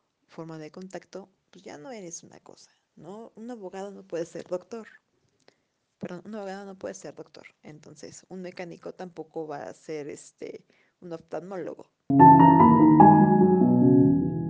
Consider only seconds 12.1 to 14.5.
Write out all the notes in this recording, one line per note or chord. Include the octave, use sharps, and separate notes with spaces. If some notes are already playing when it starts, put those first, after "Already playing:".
Already playing: C#3
E3 A5
E3 A#5
D#2 B5
D#3
G#3 G#5
F#3
F#3
B2
C#3
E1
E3